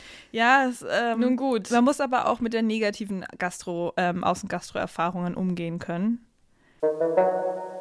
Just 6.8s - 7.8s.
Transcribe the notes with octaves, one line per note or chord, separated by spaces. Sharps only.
D#3
E3
F#3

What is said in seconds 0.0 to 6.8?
Ja, es, ähm, nun gut. man muss aber auch mit der negativen Gastro, ähm, Außengastro-Erfahrungen umgehen können.